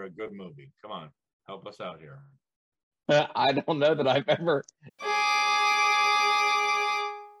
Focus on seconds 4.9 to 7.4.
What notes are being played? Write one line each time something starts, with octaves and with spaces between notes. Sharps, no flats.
G#4 D6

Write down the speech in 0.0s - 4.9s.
a good movie. Come on, help us out here. I don't know that I've ever,